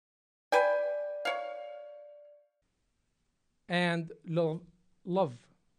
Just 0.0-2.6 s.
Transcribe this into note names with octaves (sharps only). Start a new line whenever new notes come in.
B4 D5 G5 G#5 G6
C#5 F5